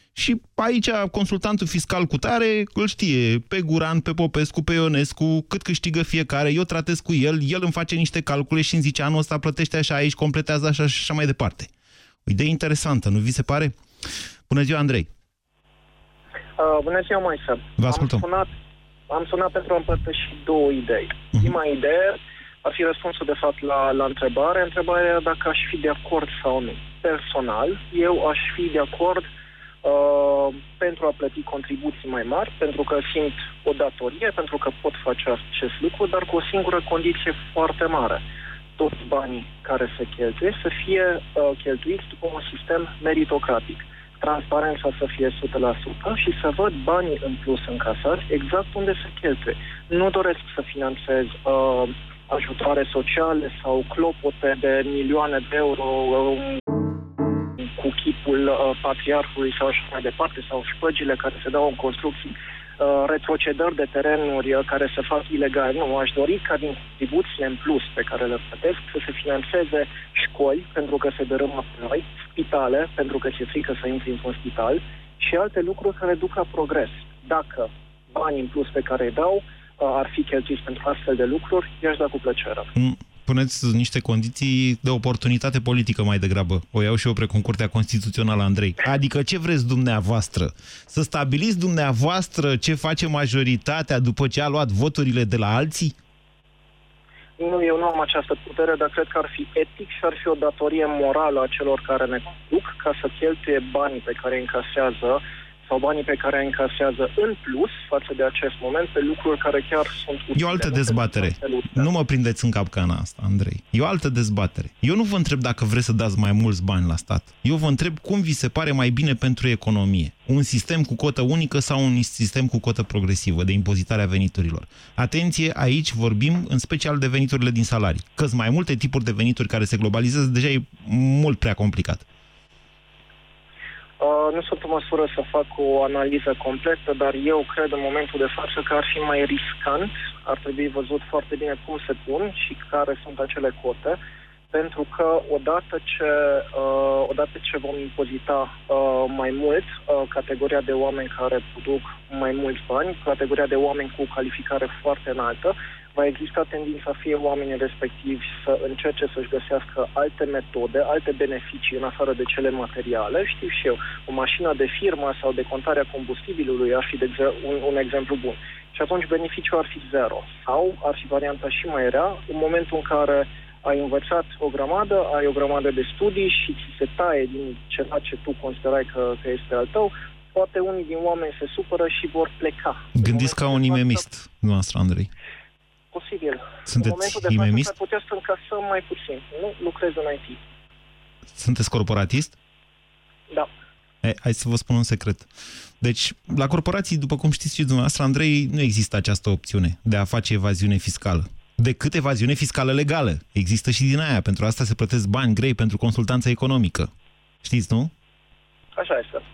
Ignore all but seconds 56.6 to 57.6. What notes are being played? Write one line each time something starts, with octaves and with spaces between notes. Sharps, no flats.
F#2 D#3 A3
F#2 D#3 A3